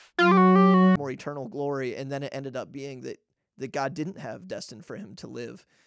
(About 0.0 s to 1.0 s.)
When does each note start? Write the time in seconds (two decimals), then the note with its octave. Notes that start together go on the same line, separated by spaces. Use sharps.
0.18 F#3 F4
0.31 G4
0.37 F#4
0.56 G4
0.74 F#4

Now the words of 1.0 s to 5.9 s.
more eternal glory. And then it ended up being that that God didn't have destined for him to live